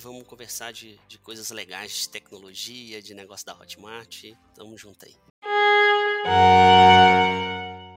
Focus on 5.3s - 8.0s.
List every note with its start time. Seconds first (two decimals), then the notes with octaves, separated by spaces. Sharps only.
5.46 G#4
6.28 F#2 A#4 F#5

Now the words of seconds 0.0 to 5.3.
Vamos conversar de, de coisas legais de tecnologia, de negócio da Hotmart. Tamo junto aí.